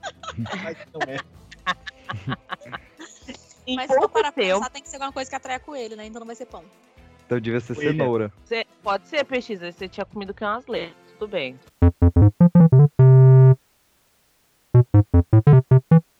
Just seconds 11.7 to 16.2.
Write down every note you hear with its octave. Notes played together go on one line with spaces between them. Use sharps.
F2
F2
F2
G#2
F3
F3
E3
C3
D3
C3
B2
G#2
F2
A2
D3
C3
C3
E3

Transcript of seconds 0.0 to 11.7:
Mas não é. Mas se for para tempo, pensar, tem que ser alguma coisa que atrai coelho, né? Então não vai ser pão. Então devia ser Coelho. cenoura. Você- pode ser, PX, você tinha comido que umas letras, tudo bem.